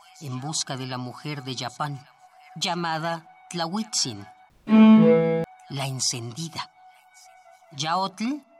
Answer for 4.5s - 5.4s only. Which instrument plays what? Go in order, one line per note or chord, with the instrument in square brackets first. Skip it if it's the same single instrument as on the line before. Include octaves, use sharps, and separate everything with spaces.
[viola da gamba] A3
E3